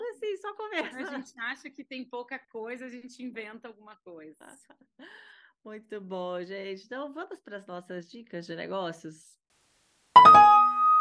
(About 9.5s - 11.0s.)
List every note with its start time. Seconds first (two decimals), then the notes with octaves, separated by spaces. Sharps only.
10.16 B5
10.25 D#6
10.35 G#5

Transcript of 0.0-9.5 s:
assim, só A conversa. gente acha que tem pouca coisa, a gente inventa alguma coisa. Muito bom, gente. Então vamos para as nossas dicas de negócios?